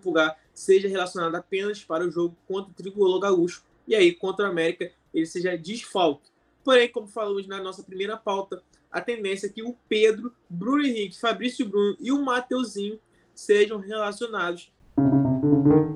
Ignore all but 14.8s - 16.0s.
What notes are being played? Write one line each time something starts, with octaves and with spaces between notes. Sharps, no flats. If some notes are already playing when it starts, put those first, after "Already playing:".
C#3
C3
C#3
C3
D3
C#3
D3
D#3